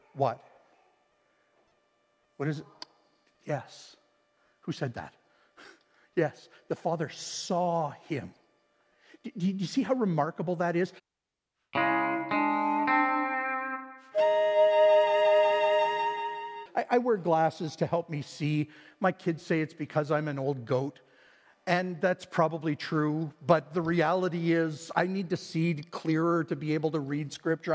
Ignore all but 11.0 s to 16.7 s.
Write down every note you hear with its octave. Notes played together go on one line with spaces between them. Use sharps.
C#3 G#3 E4
G#3 D4
C4
G#4 D#5 A#5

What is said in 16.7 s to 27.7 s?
I, I, wear glasses to help me see. My kids say it's because I'm an old goat. And that's probably true. But the reality is, I need to see clearer to be able to read scripture.